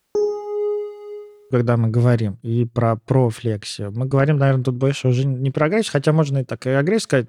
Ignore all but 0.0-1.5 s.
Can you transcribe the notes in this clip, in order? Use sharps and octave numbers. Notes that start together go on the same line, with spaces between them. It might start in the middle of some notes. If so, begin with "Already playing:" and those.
G#4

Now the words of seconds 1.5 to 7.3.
когда мы говорим, и про профлексию, мы говорим, наверное, тут больше уже не про агрессию, хотя можно и так и агрессию сказать,